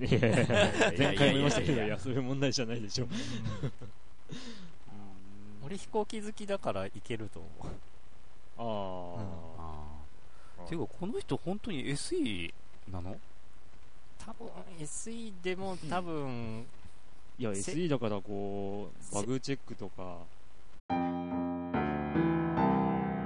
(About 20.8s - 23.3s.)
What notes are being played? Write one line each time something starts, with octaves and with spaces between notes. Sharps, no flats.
F2 G5
F2
D2
E3
C2 A5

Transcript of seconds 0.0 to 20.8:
いやいやいや前回も言いましたけど、いやそういう問題じゃないでしょ。俺飛行機好きだから行けると思う。あ あーていうか、この人本当に SE なの？多分 SE でも多分 いや、せ SE だからこう、バグチェックとか、